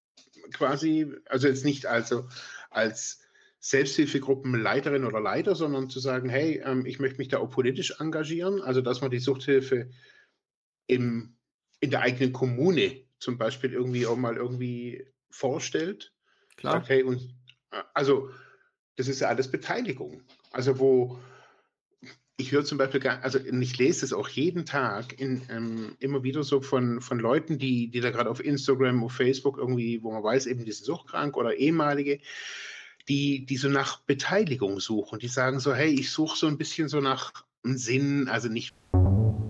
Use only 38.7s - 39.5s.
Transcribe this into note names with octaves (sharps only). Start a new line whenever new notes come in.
F#2
G2
A2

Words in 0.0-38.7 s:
quasi, also jetzt nicht also als Selbsthilfegruppenleiterin oder Leiter, sondern zu sagen, hey, ähm, ich möchte mich da auch politisch engagieren, also dass man die Suchthilfe im in der eigenen Kommune zum Beispiel irgendwie auch mal irgendwie vorstellt. Klar. Sagt, hey, und, also, das ist ja alles Beteiligung. Also, wo ich höre zum Beispiel, gar, also ich lese es auch jeden Tag in, ähm, immer wieder so von, von Leuten, die, die da gerade auf Instagram, auf Facebook irgendwie, wo man weiß, eben die sind suchtkrank oder ehemalige, die, die so nach Beteiligung suchen. Die sagen so, hey, ich suche so ein bisschen so nach einem Sinn, also nicht